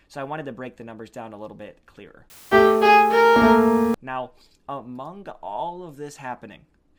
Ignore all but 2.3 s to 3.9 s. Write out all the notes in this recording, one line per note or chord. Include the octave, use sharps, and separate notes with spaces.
A3 G4
G#4
A#4
A#3
A3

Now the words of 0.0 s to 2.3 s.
So I wanted to break the numbers down a little bit clearer.